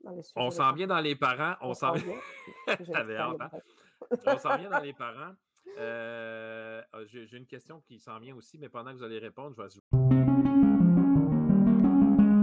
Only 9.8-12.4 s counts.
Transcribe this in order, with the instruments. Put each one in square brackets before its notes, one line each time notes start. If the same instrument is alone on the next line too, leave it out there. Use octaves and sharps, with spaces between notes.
[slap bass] C3
C4
C#4
C#4
G#3
F3
C#4
D#3
A#3
G3
A#3
C#4
G#3
G#3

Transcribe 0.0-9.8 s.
Dans le on s'en vient dans les parents. On s'en vient. Hein? on s'en vient dans les parents. Euh, j'ai une question qui s'en vient aussi, mais pendant que vous allez répondre, je